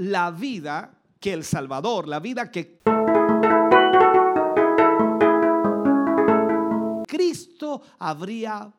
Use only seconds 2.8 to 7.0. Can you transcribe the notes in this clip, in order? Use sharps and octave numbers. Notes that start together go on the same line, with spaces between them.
A3 A4
E4
G#4
A3
A4
E4
F#4 B4
F#4
A4
F#4
D#4
E4 G#4
E4 A4
A3
E4 G#4
E4
G#3
C#4
E4
G#4
A3 A4
E4
A3